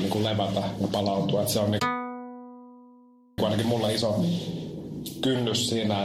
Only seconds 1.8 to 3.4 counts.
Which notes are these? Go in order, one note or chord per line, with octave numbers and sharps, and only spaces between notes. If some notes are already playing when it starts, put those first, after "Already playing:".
B3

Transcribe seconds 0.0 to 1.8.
niin kuin levätä ja palautua. Että se on niin